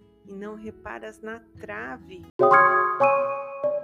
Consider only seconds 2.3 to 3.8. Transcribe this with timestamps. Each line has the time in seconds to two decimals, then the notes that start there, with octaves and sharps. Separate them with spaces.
2.39 F#4 G#4 C#5 E5 G5 D#6
2.51 C6 C#6 D#6 F6 G#6 C#7
3.00 C#5 G#5 C#6 E6 D#7
3.64 D5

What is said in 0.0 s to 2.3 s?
e não reparas na trave